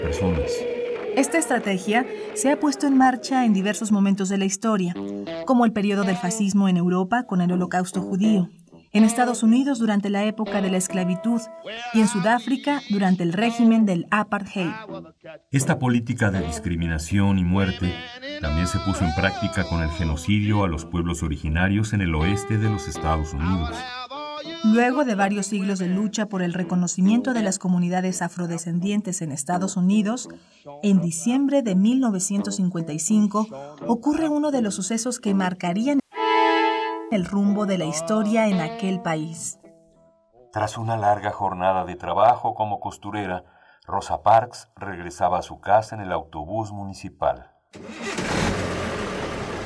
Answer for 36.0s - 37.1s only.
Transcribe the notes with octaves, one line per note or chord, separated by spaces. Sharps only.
E4 G#4 A4 A5 B5